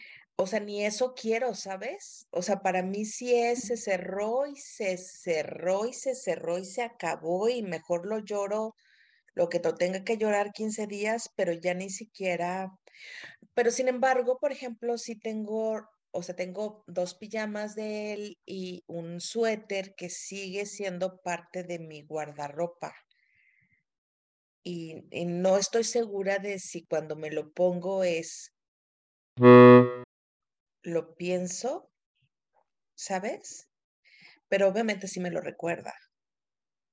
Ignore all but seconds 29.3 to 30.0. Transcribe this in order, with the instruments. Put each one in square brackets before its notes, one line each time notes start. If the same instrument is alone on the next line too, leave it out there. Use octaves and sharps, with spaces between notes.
[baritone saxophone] B2